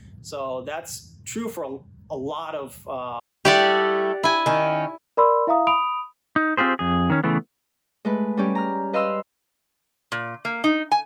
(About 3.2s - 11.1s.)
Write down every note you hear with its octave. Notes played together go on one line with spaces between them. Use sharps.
G3 A3 E4 G4 D5 F#5
E4 G#5
D#3 C#4
A#4 D5 B5 C6 E6
E4 E5 F5 A#5 D#6
B5 D#6 D7 F7
D#4
C4 F4 G4 G#4 C5
F2 G#4
D#3 C#4
C#3 E3 A3 B3
G#3 A3 B4
G3 C#4 G4
A#5 F6
B4 D#5 F5 C6 E6 F6
A#2
A#3
D#4
G#5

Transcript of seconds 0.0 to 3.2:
So that's true for a, a lot of uh,